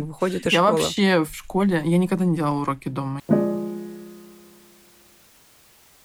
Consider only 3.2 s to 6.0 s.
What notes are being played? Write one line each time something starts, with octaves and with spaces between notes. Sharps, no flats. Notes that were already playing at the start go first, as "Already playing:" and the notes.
F3 G#3 D5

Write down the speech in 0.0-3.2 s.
выходят из Я школы. вообще в школе, я никогда не делала уроки дома.